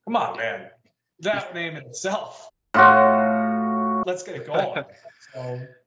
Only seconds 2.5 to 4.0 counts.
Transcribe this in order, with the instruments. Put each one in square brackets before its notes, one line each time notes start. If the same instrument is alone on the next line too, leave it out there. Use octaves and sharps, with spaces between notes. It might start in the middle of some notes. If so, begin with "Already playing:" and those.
[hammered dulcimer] A2 F4 F#4